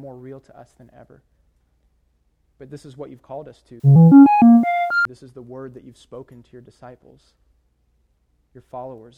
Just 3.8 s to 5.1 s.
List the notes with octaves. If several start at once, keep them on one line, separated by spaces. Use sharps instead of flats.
C#3
E3
C#4
G#5
A#3
F5
F5
F6